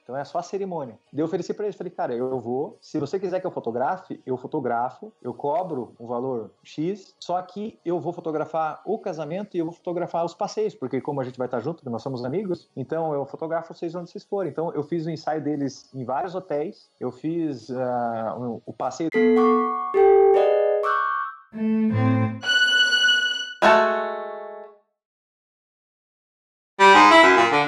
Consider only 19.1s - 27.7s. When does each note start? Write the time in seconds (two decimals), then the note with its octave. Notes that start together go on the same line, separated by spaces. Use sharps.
19.12 B3 A4 B6 C7
19.37 F#5 C#6 D6
19.94 G4 A4 G5
20.34 G#4 B4 D5 D#5 F#5
20.83 C#6 D6 E6 F#6 G6
21.54 A3
21.90 A2 C4
22.45 F#6
23.62 G#3 A3 F#4 A5
26.80 G3
26.94 G#2
27.11 E4
27.23 F#2
27.37 A#2
27.52 D3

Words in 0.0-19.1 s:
Então é só a cerimônia. Daí eu ofereci para eles, falei, cara, eu vou. Se você quiser que eu fotografe, eu fotografo. Eu cobro um valor X. Só que eu vou fotografar o casamento e eu vou fotografar os passeios, porque como a gente vai estar junto, nós somos amigos, então eu fotografo vocês onde vocês forem. Então eu fiz o ensaio deles em vários hotéis, eu fiz ah, o- o passeio